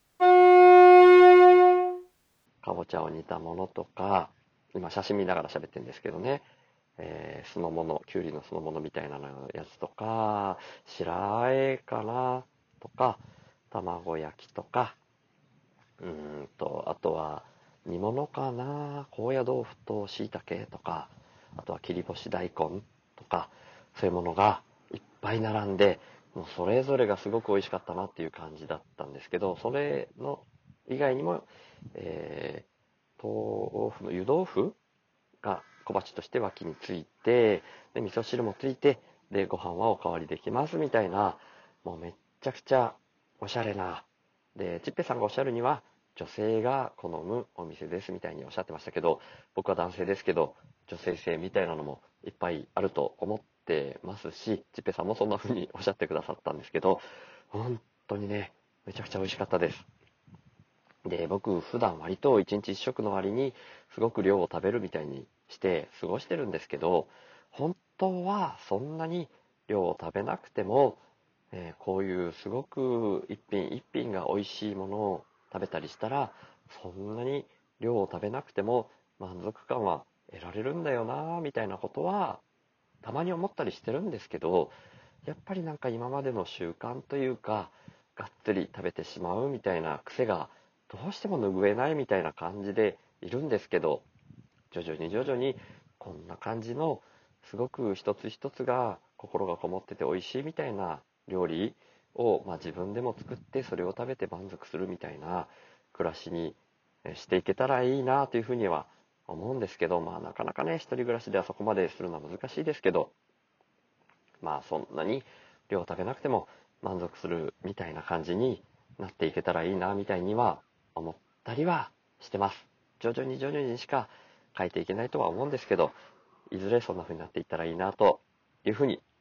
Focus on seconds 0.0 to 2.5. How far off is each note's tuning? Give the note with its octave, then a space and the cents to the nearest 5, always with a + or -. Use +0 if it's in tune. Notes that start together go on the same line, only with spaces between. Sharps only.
F#4 -45